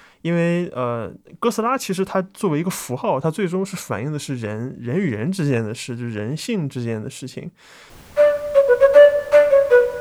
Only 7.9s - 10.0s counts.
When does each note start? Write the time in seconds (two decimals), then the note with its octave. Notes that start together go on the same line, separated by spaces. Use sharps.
8.17 D5
8.55 C#5
8.68 B4
8.80 C#5
8.94 D5
9.32 D5
9.51 C#5
9.70 B4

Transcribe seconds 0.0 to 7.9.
因为呃，哥斯拉其实它作为一个符号，它最终是反映的是人人与人之间的事，就是人性之间的事情。